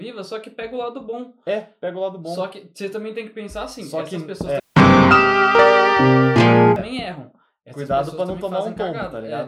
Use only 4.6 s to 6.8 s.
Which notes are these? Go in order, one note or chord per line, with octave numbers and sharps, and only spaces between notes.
F#1 G2 C3 G3 G#3 C4 C5 D6
G4 D#6 F6 E7
A#4 D5
C3
A#2 F3 G#3 G#4